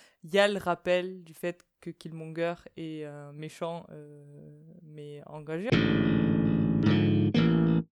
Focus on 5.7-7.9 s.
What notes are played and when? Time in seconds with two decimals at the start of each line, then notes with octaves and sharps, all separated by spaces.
5.72 A1 G#2 D3
6.86 G#2 D3 F3
7.34 A1 E3 A#3